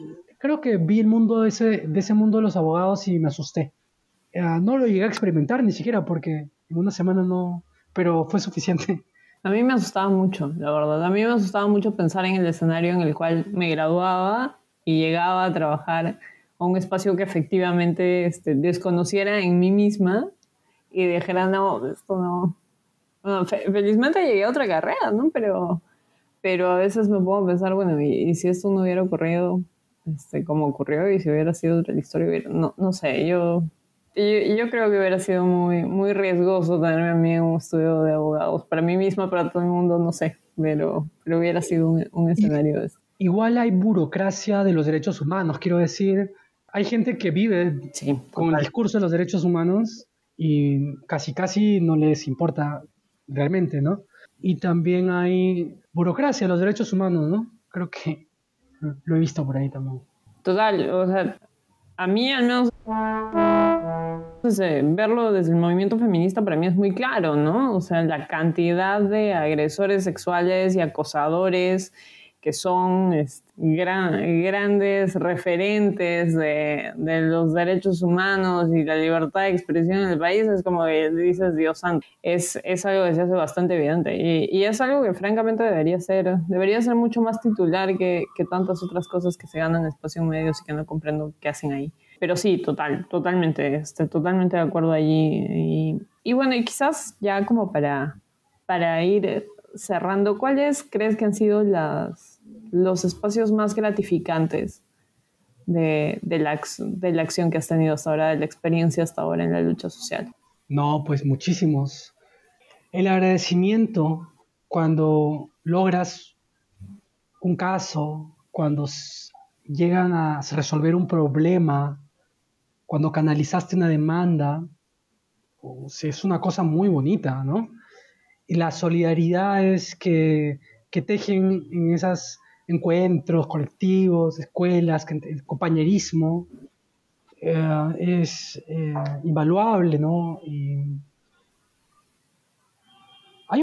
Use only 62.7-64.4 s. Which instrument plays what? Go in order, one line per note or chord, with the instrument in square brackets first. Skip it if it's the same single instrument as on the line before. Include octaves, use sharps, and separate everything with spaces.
[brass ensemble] A3
[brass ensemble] G#3 [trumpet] E4
[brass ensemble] E3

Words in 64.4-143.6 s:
ese, verlo desde el movimiento feminista para mí es muy claro, ¿no? O sea, la cantidad de agresores sexuales y acosadores que son este, grandes referentes de, los derechos humanos y la libertad de expresión en el país, es como que dices, Dios santo, es, es algo que se hace bastante evidente y, y, es algo que francamente debería ser, debería ser mucho más titular que, que tantas otras cosas que se ganan espacio en medios y que no comprendo qué hacen ahí. Pero sí, total, totalmente, estoy totalmente de acuerdo allí. Y, y bueno, y quizás ya como para, para ir cerrando, ¿cuáles crees que han sido las los espacios más gratificantes de, la, de la acción que has tenido hasta ahora, de la experiencia hasta ahora en la lucha social? No, pues muchísimos. El agradecimiento cuando logras un caso, cuando llegan a resolver un problema, cuando canalizaste una demanda, es una cosa muy bonita, ¿no? Y la solidaridad es que, que tejen en esas encuentros colectivos, escuelas, compañerismo, eh, es eh, invaluable, ¿no? Y hay